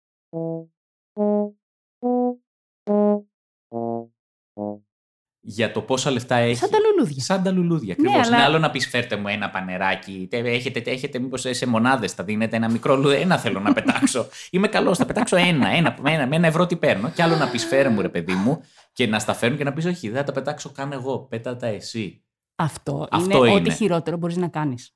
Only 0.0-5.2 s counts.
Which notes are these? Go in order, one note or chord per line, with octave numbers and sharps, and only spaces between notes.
E3
G#3
B3
G#3
A#2
G#2